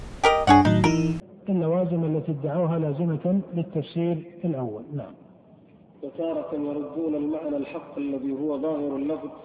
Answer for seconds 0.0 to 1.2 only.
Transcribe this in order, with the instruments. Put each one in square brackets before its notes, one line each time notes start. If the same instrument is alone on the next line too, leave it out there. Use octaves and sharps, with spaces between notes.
[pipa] G4 A#4 D#5
[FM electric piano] G2 D4 [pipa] G#4 C#5 F#5
[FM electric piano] A2 D#3 F#3 [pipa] D#4
[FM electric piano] E3 D#4 E4 [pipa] A#4